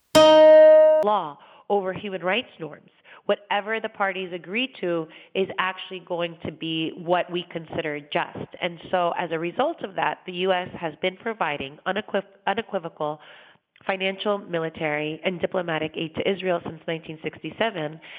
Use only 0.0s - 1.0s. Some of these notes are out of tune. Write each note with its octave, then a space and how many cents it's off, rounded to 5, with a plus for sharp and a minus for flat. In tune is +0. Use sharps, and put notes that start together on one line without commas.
D#4 +0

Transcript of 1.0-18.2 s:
law, over human rights norms, whatever the parties agree to is actually going to be what we consider just. And so as a result of that, the U.S. has been providing unequiv- unequivocal financial, military, and diplomatic aid to Israel since 1967